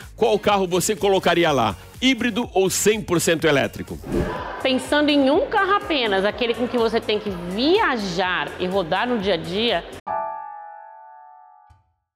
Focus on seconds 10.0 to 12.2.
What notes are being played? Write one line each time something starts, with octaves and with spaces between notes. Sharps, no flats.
E5 F#5 G#5 A5 D6